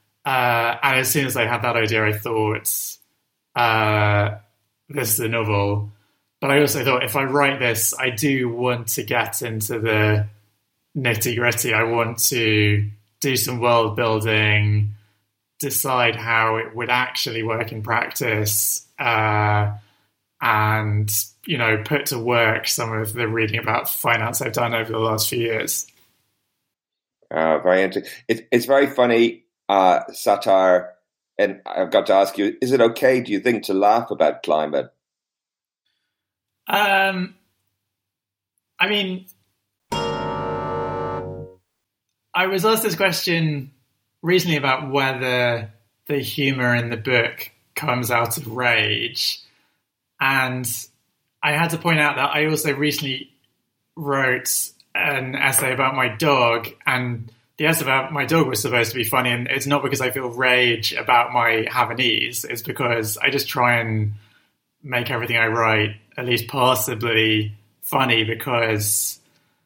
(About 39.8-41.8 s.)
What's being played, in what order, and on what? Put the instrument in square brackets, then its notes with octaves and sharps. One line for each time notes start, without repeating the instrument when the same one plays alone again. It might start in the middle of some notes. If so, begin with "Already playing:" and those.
[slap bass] G1 D#3 A3 [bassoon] F#2 [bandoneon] C3 C4 D4 [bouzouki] A#4